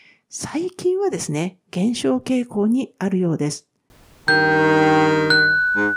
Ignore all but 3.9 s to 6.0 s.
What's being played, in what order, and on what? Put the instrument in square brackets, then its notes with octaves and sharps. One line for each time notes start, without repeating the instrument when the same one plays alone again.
[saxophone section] G2 D#3 [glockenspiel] G6
[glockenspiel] F#6
[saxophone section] G#2